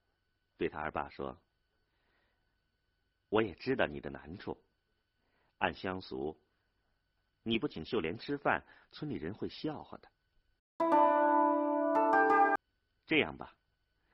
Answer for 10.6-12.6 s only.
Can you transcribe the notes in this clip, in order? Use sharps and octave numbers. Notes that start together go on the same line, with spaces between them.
E4
D4
A4
G4
G4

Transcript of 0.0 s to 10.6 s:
对他二爸说：“我也知道你的难处，按乡俗，你不请秀莲吃饭，村里人会笑话的。